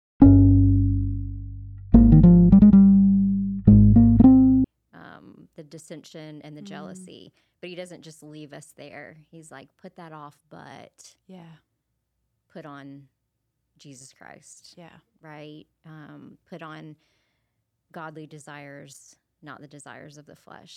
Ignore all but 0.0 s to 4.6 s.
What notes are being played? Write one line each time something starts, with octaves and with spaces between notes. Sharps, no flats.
G1 G2 C#4
G#1 G#2 A#3
D#3
F3
G3
G#3
G3
G#1 G#2 G#3
A#3
A#3
C4